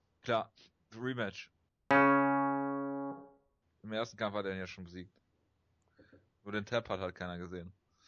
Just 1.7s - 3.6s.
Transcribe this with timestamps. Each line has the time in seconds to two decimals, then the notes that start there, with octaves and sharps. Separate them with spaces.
1.91 C#3 C#4